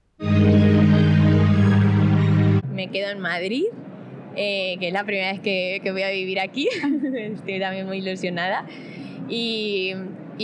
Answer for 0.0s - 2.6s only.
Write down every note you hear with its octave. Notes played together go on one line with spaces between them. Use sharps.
G2 D#3 G#3 D#4 D#6
G#6
G6
G#2 D#3 G3 G#6
A#6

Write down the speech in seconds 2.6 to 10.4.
Me quedo en Madrid, eh, que es la primera vez que, voy a vivir aquí. Estoy también muy ilusionada. Y,